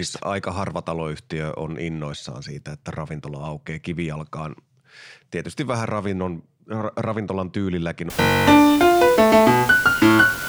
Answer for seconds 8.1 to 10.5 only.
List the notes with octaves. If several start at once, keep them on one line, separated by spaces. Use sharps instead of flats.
F#1
D4
F4
B4
A3
A3
B2
F#6
F6
A2
F#6